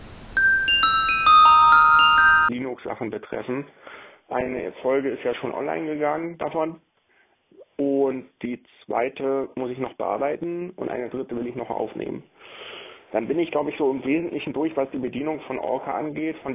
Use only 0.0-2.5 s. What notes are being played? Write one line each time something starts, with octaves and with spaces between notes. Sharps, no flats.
G6
F7
E6
D#7
D#6
A#5
F6
F7
G6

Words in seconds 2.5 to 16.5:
Linux-Sachen betreffen. Eine Folge ist ja schon online gegangen davon. Und die zweite muss ich noch bearbeiten und eine dritte will ich noch aufnehmen. Dann bin ich, glaube ich, so im Wesentlichen durch, was die Bedienung von Orca angeht, von